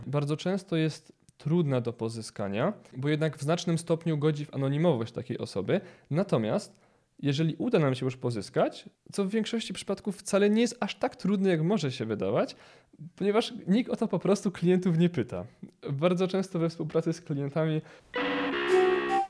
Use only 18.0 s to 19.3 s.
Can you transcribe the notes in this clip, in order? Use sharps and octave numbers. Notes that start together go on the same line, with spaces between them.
C#4 D4 B4
F4 G#4
F#4
G5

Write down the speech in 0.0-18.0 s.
Bardzo często jest trudna do pozyskania, bo jednak w znacznym stopniu godzi w anonimowość takiej osoby. Natomiast jeżeli uda nam się już pozyskać, co w większości przypadków wcale nie jest aż tak trudne, jak może się wydawać, ponieważ nikt o to po prostu klientów nie pyta. Bardzo często we współpracy z klientami